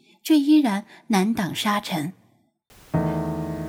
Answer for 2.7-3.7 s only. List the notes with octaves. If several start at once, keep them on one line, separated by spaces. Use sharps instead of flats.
E2 D#3 A3 D#5